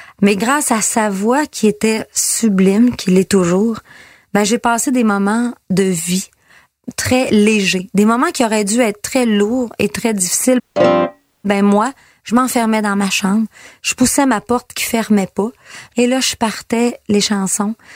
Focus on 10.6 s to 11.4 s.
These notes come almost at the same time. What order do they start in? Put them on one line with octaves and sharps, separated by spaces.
G2 F3 C4